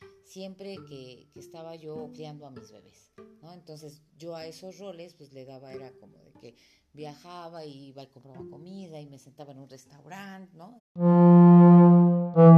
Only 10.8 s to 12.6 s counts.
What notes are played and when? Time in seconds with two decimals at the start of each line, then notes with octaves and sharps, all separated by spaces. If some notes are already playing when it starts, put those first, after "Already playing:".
10.98 F3
12.36 E3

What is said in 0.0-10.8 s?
siempre que, estaba yo criando a mis bebés. ¿no? Entonces yo a esos roles pues le daba, era como de que viajaba y iba y compraba comida y me sentaba en un restaurante, ¿no?